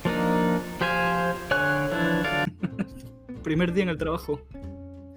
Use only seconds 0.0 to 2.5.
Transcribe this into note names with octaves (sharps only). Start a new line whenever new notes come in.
F3 A#3 D4 D#4
F3 G4 C5 F5 G#5
D3 C#5 G#5 C#6 F#6
E3 F3 D4 E4
D3 F#3 A4 D5 F5